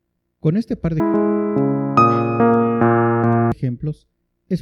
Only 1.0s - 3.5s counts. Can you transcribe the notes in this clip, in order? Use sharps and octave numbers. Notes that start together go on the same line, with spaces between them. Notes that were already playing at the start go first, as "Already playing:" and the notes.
Already playing: G#3 E4
G#3
C#3
A#2 D#6
A#3
A#2
A#2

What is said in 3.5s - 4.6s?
ejemplos, es